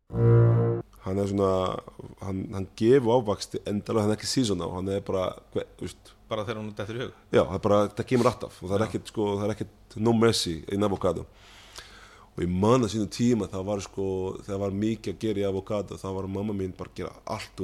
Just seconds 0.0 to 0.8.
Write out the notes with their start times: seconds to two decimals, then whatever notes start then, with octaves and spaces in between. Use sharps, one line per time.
0.12 A#1 A#2